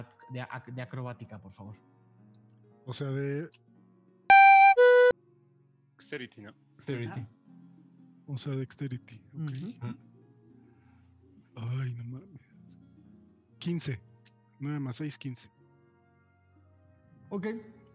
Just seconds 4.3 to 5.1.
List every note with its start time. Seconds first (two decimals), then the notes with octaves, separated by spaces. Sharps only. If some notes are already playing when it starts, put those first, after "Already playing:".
Already playing: G5
4.77 B4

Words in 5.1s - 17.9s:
Dexterity, ¿no? Dexterity. O sea, dexterity. ok. Ay, no mames. 15. 9 más 6, 15. Ok.